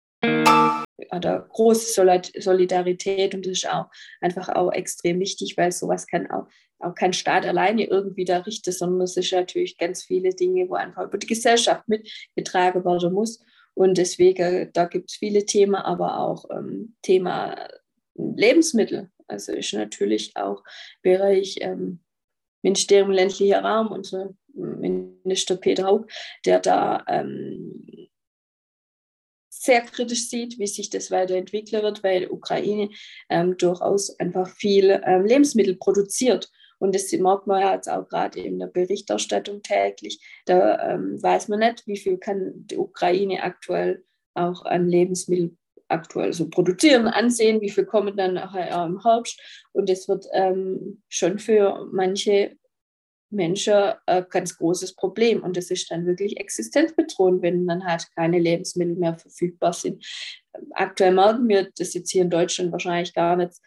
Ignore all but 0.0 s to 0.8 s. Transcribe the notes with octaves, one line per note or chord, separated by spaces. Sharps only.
D#3 A#3
A5 D6 E6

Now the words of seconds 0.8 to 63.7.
hat da große Solidarität und das ist auch einfach auch extrem wichtig, weil sowas kann auch auch kein Staat alleine irgendwie da richtet, sondern es ist natürlich ganz viele Dinge, wo einfach über die Gesellschaft mitgetragen werden muss. Und deswegen, da gibt es viele Themen, aber auch ähm, Thema Lebensmittel. Also ist natürlich auch Bereich ähm, Ministerium ländlicher Raum, unser Minister Peter Haug, der da ähm, sehr kritisch sieht, wie sich das weiterentwickeln wird, weil die Ukraine ähm, durchaus einfach viel ähm, Lebensmittel produziert und das merkt man ja jetzt auch gerade in der Berichterstattung täglich. Da ähm, weiß man nicht, wie viel kann die Ukraine aktuell auch an Lebensmitteln aktuell so produzieren, ansehen, wie viel kommen dann nachher im Herbst. Und das wird ähm, schon für manche Menschen ein ganz großes Problem. Und das ist dann wirklich existenzbedrohend, wenn dann halt keine Lebensmittel mehr verfügbar sind. Aktuell merken wir das jetzt hier in Deutschland wahrscheinlich gar nicht.